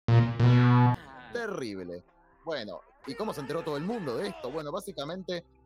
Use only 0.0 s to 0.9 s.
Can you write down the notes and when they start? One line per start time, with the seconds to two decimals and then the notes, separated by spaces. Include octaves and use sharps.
0.08 A#2
0.40 A#2
0.43 B2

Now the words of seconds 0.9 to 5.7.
Terrible. Bueno, ¿y cómo se enteró todo el mundo de esto? Bueno, básicamente